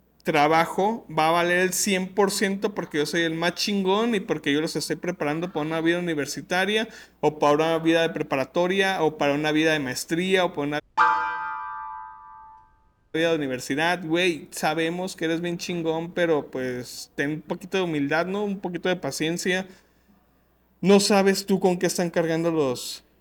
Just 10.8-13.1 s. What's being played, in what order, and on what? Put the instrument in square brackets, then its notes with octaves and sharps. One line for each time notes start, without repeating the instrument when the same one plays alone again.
[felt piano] A5 B5 D6 D#6 F6 G6